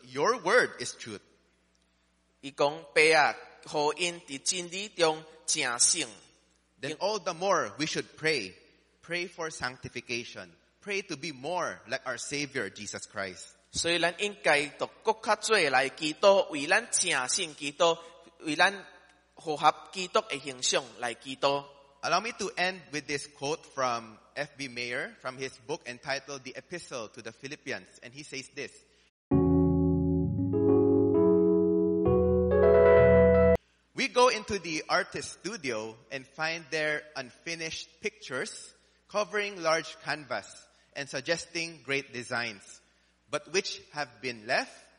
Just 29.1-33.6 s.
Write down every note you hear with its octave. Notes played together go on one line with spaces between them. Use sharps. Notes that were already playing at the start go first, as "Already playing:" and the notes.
E2 C#3 E3 G#3 C#4 F#4
G#2 F#3
C#4
E4 G#4
C#4 F#4
F#2 F#3 E4 G#4
E2 B2 F#3 F#4 B4
G#4 C#5
B4 E5
B4 E5
B4 E5
E2 B2 F#3 B4 E5
E5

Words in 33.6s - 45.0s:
We go into the artist's studio and find their unfinished pictures covering large canvas and suggesting great designs, but which have been left